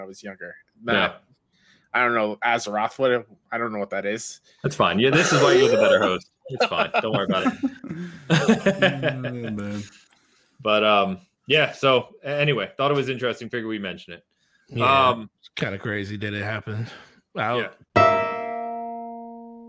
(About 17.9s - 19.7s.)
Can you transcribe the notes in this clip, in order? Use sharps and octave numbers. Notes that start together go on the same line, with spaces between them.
A#3 E5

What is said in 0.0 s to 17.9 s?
was younger. Not, yeah. I don't know Azeroth. What I don't know what that is. That's fine. Yeah, this is why you're the better host. It's fine. Don't worry about it. but um, yeah. So anyway, thought it was interesting. Figure we mention it. Yeah, um, kind of crazy that it happened. I, yeah.